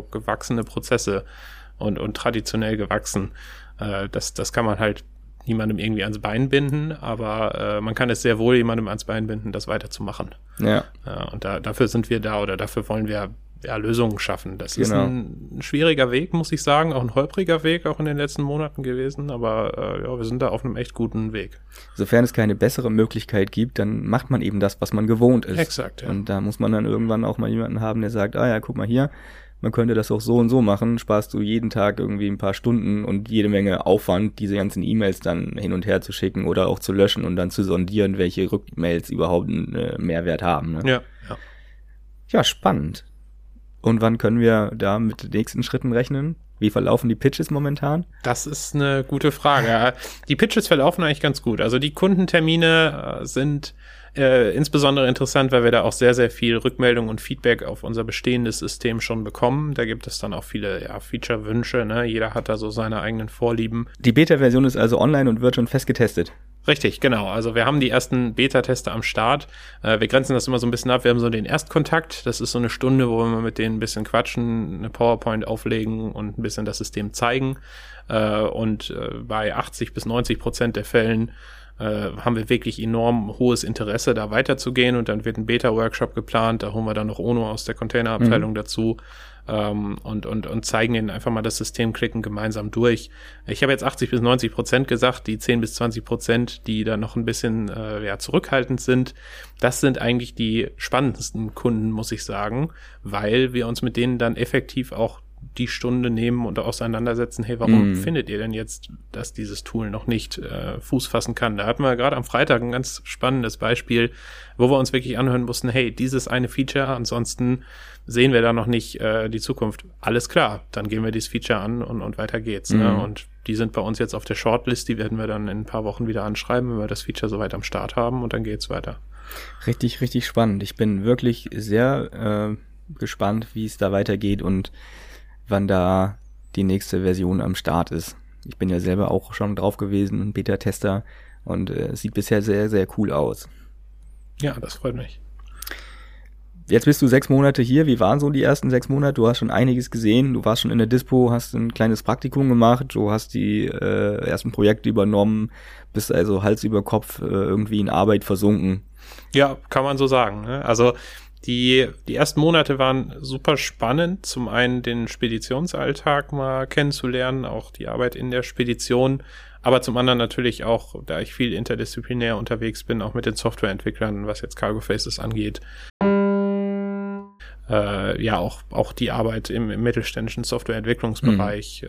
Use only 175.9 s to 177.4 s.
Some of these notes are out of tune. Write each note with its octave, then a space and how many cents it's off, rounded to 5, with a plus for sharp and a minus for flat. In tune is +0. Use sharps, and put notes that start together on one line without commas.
G3 +30